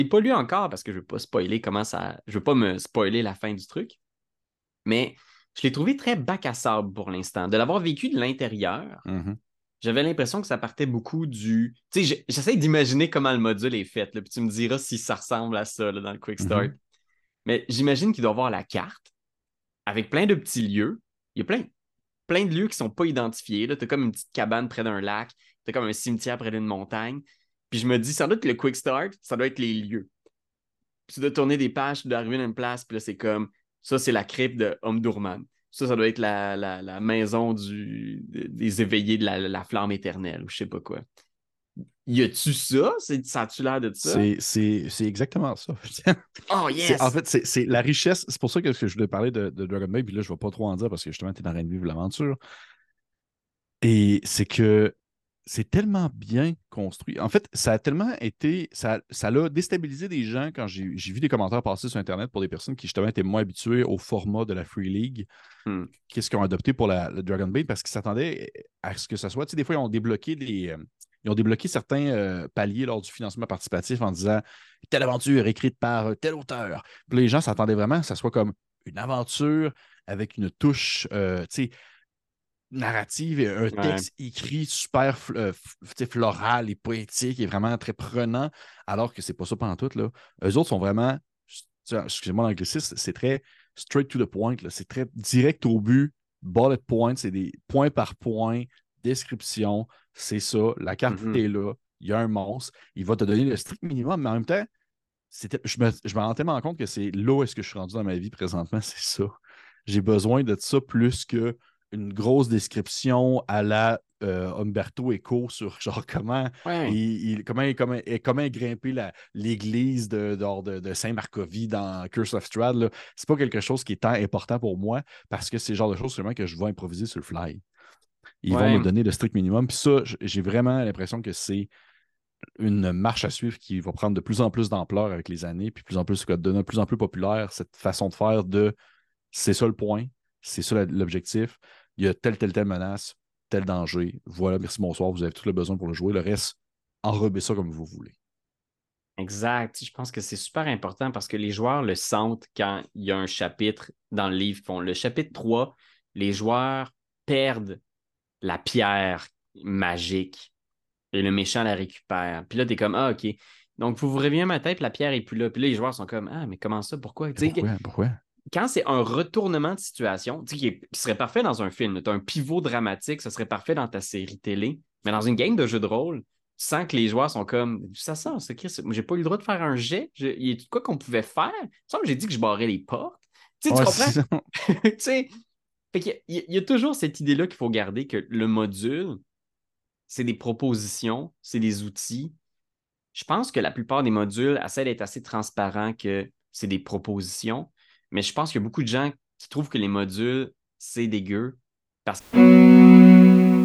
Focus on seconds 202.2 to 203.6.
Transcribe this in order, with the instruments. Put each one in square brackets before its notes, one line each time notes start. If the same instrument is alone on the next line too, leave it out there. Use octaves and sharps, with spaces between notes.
[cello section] F#3 B3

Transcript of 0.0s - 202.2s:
pas lu encore parce que je veux pas spoiler comment ça, je veux pas me spoiler la fin du truc. Mais je l'ai trouvé très bac à sable pour l'instant. De l'avoir vécu de l'intérieur, Mhm. j'avais l'impression que ça partait beaucoup du. Tu sais, j'essaie d'imaginer comment le module est fait, là, puis tu me diras si ça ressemble à ça là, dans le Quick Start. Mhm. Mais j'imagine qu'il doit avoir la carte avec plein de petits lieux. Il y a plein, plein de lieux qui sont pas identifiés. Tu as comme une petite cabane près d'un lac, tu as comme un cimetière près d'une montagne. Puis je me dis, ça doit être le Quick Start, ça doit être les lieux. Puis tu dois tourner des pages, tu dois arriver à une place, puis là, c'est comme ça, c'est la crypte de Omdurman. Ça, ça doit être la, la, la maison du, des éveillés de la, la flamme éternelle, ou je sais pas quoi. Y a-tu ça? C'est- Ça a-tu l'air de ça? C'est, exactement ça. Oh yes! en fait, c'est, la richesse. C'est pour ça que, je voulais parler de, de Dragon Ball, puis là, je ne vais pas trop en dire parce que justement, tu es en train de vivre l'aventure. Et c'est que c'est tellement bien construit. En fait, ça a tellement été. Ça, ça l'a déstabilisé des gens quand j'ai, vu des commentaires passer sur Internet pour des personnes qui justement étaient moins habituées au format de la Free League. Hmm. Qu'est-ce qu'ils ont adopté pour la, le Dragon Ball? Parce qu'ils s'attendaient à ce que ça soit. Tu sais, des fois, ils ont débloqué des. Ils ont débloqué certains euh, paliers lors du financement participatif en disant telle aventure écrite par euh, tel auteur. Puis les gens s'attendaient vraiment que ça soit comme une aventure avec une touche euh, tu sais, narrative et un texte écrit super euh, floral et poétique et vraiment très prenant, alors que c'est pas ça pendant tout. Là. Eux autres sont vraiment, excusez-moi l'anglicisme, c'est très straight to the point. C'est très direct au but, bullet point, c'est des points par point, description, c'est ça, la carte Mhm. est là, il y a un monstre, il va te donner le strict minimum, mais en même temps, je me, je me rends tellement compte que c'est là où est-ce que je suis rendu dans ma vie présentement, c'est ça. J'ai besoin de ça plus que une grosse description à la euh, Umberto Eco sur genre comment Ouais. il, il- comment, comment, comment la- l'église de, de, Saint-Marcovi dans Curse of Strahd. là. C'est pas quelque chose qui est tant important pour moi parce que c'est le genre de choses seulement que je vais improviser sur le fly. Ils Ouais. vont me donner le strict minimum. Puis ça, j'ai vraiment l'impression que c'est une marche à suivre qui va prendre de plus en plus d'ampleur avec les années, puis plus en plus, de devenir de plus en plus populaire, cette façon de faire de c'est ça le point, c'est ça l'objectif, il y a telle, telle, telle menace, tel danger, voilà, merci, bonsoir, vous avez tout le besoin pour le jouer, le reste, enrobez ça comme vous voulez. Exact. Je pense que c'est super important parce que les joueurs le sentent quand il y a un chapitre dans le livre. Le chapitre 3, les joueurs perdent la pierre magique et le méchant la récupère. Puis là, t'es comme, ah, OK. Donc, vous vous réveillez un matin, puis la pierre est plus là. Puis là, les joueurs sont comme, ah, mais comment ça? Pourquoi? Quand c'est un retournement de situation, tu sais, qui, est- qui serait parfait dans un film, tu un pivot dramatique, ça serait parfait dans ta série télé, mais dans une game de jeu de rôle, tu sens que les joueurs sont comme ça sort, c'est j'ai pas eu le droit de faire un jet, Je- il y a quoi qu'on pouvait faire? Que j'ai dit que je barrais les portes. Tu sais, tu Ouais, comprends? ça. tu sais, fait qu'il y a- il y, a- toujours cette idée-là qu'il faut garder que le module, c'est des propositions, c'est des outils. Je pense que la plupart des modules essaient d'être assez transparents que c'est des propositions, mais je pense qu'il y a beaucoup de gens qui trouvent que les modules, c'est dégueu parce